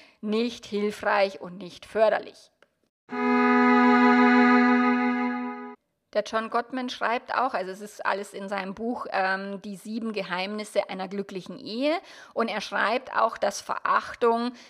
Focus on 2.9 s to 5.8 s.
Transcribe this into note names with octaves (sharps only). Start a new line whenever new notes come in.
B3 G#4